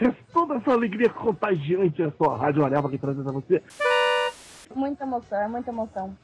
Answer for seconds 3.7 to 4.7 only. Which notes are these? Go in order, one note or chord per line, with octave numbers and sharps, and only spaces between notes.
B4 D5 A#5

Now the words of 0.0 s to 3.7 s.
toda essa alegria contagiante a sua Rádio Areva que traz a você.